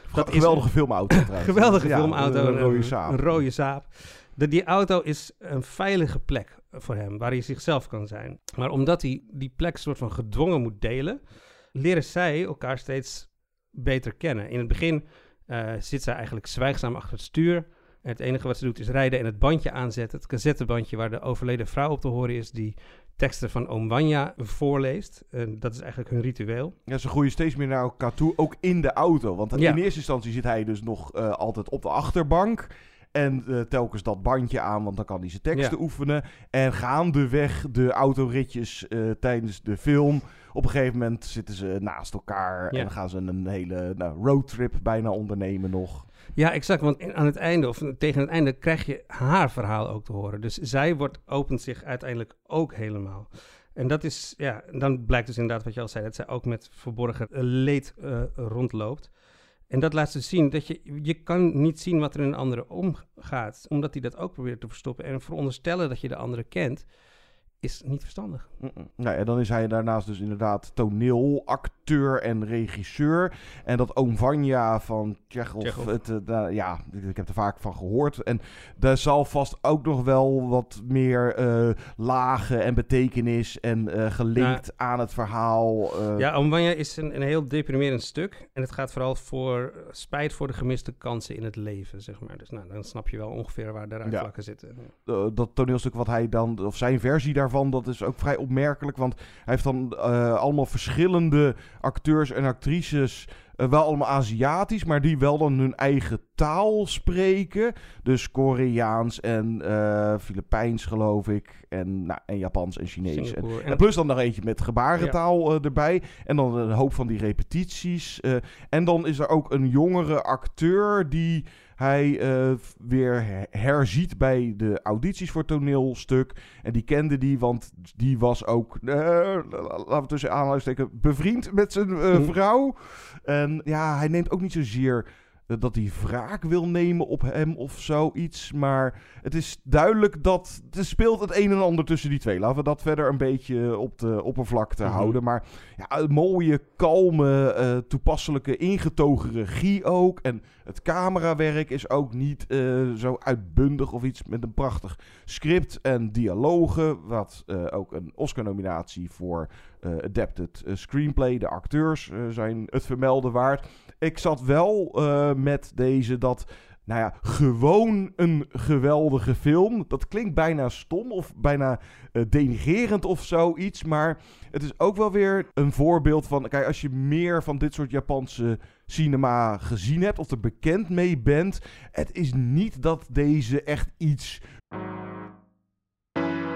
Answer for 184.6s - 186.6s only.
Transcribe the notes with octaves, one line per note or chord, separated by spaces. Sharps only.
G#1 G#2 F#3
F#2 E3 C#4 E4 B4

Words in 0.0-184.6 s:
Dat een geweldige filmauto geweldige ja, filmauto. Een, een rode saap. Een rode saap. De, die auto is een veilige plek voor hem, waar hij zichzelf kan zijn. Maar omdat hij die plek soort van gedwongen moet delen, leren zij elkaar steeds beter kennen. In het begin uh, zit zij eigenlijk zwijgzaam achter het stuur. En het enige wat ze doet is rijden en het bandje aanzetten. Het cassettebandje waar de overleden vrouw op te horen is, die teksten van Oom Wanya voorleest. En dat is eigenlijk hun ritueel. Ja, ze groeien steeds meer naar elkaar toe, ook in de auto. Want in eerste instantie zit hij dus nog uh, altijd op de achterbank. En uh, telkens dat bandje aan, want dan kan hij zijn teksten ja. oefenen. En gaandeweg de autoritjes uh, tijdens de film. Op een gegeven moment zitten ze naast elkaar ja. en gaan ze een hele nou, roadtrip bijna ondernemen nog. Ja, exact. Want aan het einde, of tegen het einde, krijg je haar verhaal ook te horen. Dus zij wordt, opent zich uiteindelijk ook helemaal. En dat is, ja, dan blijkt dus inderdaad wat je al zei, dat zij ook met verborgen leed uh, rondloopt. En dat laat ze zien dat je, je kan niet zien wat er in een andere omgaat, omdat hij dat ook probeert te verstoppen. En veronderstellen dat je de andere kent, is niet verstandig. Mm -mm. Nou, en dan is hij daarnaast dus inderdaad toneelacteur en regisseur. En dat Oom Vanya van Tsjechov, het, uh, ja, ik heb er vaak van gehoord. En daar zal vast ook nog wel wat meer uh, lagen en betekenis en uh, gelinkt aan het verhaal. Ja, Oom Vanya is een, een heel deprimerend stuk. En het gaat vooral voor spijt voor de gemiste kansen in het leven, zeg maar. Dus nou, dan snap je wel ongeveer waar de raakvlakken ja. zitten. dat toneelstuk wat hij dan, of zijn versie daar dat is ook vrij opmerkelijk. Want hij heeft dan uh, allemaal verschillende acteurs en actrices. Uh, wel allemaal Aziatisch, maar die wel dan hun eigen taal spreken. Dus Koreaans en uh, Filipijns, geloof ik. En, nou, en Japans en Chinees. En, en, plus dan nog eentje met gebarentaal ja. erbij. En dan een hoop van die repetities. en dan is er ook een jongere acteur die hij weer herziet bij de audities voor toneelstuk. En die kende die, want die was ook, laten we tussen aanhalingstekens, bevriend met zijn uh, vrouw. En ja, hij neemt ook niet zozeer dat hij wraak wil nemen op hem of zoiets. Maar het is duidelijk dat er speelt het een en ander tussen die twee. Laten we dat verder een beetje op de oppervlakte mm -hmm. houden. Maar ja, een mooie, kalme, uh, toepasselijke, ingetogen regie ook. En het camerawerk is ook niet uh, zo uitbundig of iets met een prachtig script en dialogen. Wat uh, ook een Oscar-nominatie voor adapted uh, screenplay. De acteurs uh, zijn het vermelden waard. Ik zat wel met deze dat. Nou ja, gewoon een geweldige film. Dat klinkt bijna stom of bijna denigerend of zoiets. Maar het is ook wel weer een voorbeeld van. Kijk, als je meer van dit soort Japanse cinema gezien hebt of er bekend mee bent. Het is niet dat deze echt iets